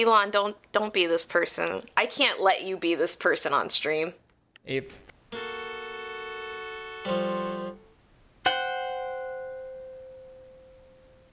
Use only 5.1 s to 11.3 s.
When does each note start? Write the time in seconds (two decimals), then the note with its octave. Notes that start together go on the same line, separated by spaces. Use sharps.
5.32 A#3 F#4 A4
7.05 F3 G3 C5
8.46 C5 F#5 G5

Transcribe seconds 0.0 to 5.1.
Elon, don't don't be this person. I can't let you be this person on stream. If